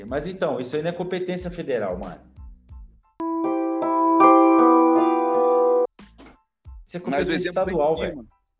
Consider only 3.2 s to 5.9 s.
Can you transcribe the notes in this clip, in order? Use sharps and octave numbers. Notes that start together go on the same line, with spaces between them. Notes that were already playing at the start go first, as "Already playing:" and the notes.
Already playing: E4
G4 C5
E4
G4 C5
B3
F4 B4 F5
B3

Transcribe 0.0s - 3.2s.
Mas então, isso aí não é competência federal, mano.